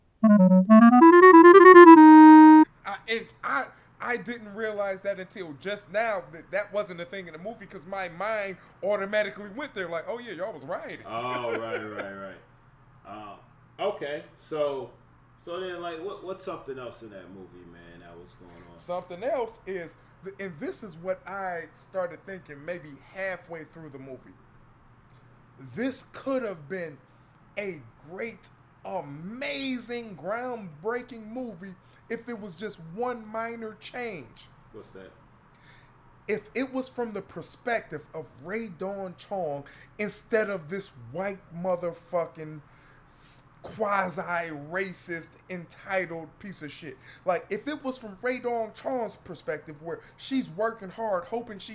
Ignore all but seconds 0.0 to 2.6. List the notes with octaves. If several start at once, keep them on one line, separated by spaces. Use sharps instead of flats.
A3
G#3
F#3
F#3
A3
A#3
B3
E4
F4
F#4
E4
F4
G4
F4
F#4
F4
E4
D#4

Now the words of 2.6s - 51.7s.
I, and I I didn't realize that until just now that that wasn't a thing in the movie because my mind automatically went there like, oh yeah, y'all was rioting. Oh right, right, right. Uh, okay, so so then like what what's something else in that movie, man? That was going on. Something else is, and this is what I started thinking maybe halfway through the movie. This could have been a great, amazing, groundbreaking movie if it was just one minor change. What's that? If it was from the perspective of Rae Dawn Chong instead of this white motherfucking quasi racist entitled piece of shit. Like if it was from Rae Dawn Chong's perspective where she's working hard hoping she